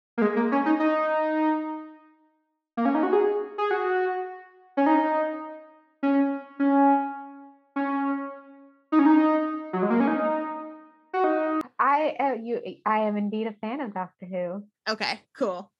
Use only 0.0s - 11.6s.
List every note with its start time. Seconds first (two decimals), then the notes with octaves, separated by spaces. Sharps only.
0.17 A#3
0.22 G#3
0.36 A#3
0.52 C#4
0.66 D#4
0.80 D#4
2.77 A#3
2.85 C#4
2.95 D#4
3.03 F#4
3.13 G#4
3.58 G#4
3.71 F#4
4.77 C#4
4.86 D#4
6.03 C#4
6.59 C#4
7.76 C#4
8.92 D#4
8.99 C#4
9.06 D#4
9.73 F#3
9.82 G#3
9.90 A#3
10.00 C#4
10.07 D#4
11.13 F#4
11.24 D#4